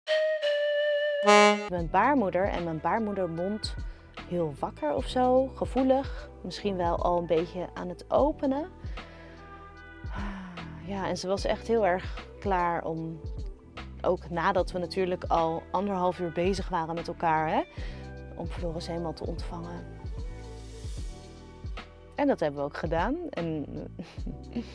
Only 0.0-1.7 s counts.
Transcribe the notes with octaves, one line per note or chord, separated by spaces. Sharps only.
D#5
D5
G#3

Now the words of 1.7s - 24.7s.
mijn baarmoeder en mijn baarmoedermond heel wakker of zo, gevoelig. Misschien wel al een beetje aan het openen. Ja, en ze was echt heel erg klaar om, ook nadat we natuurlijk al anderhalf uur bezig waren met elkaar, hè, om Floris helemaal te ontvangen. En dat hebben we ook gedaan. En